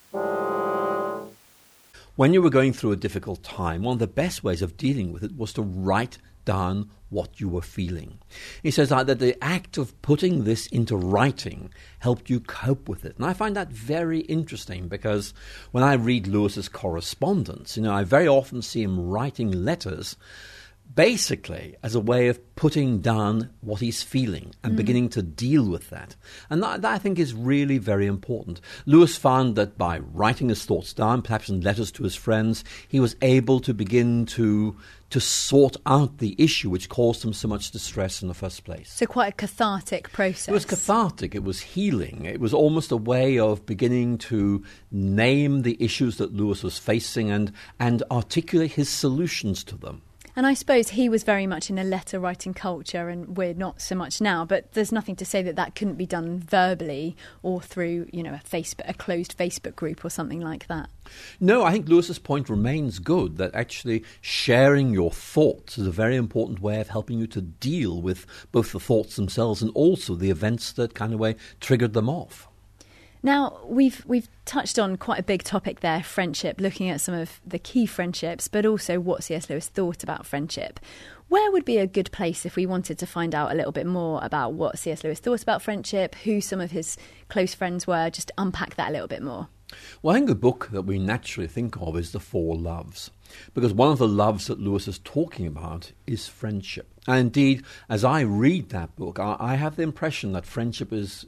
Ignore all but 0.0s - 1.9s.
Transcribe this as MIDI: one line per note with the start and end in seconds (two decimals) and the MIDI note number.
0.14 1.28 45
0.14 1.28 50
0.14 1.28 53
0.14 1.28 55
0.14 1.28 56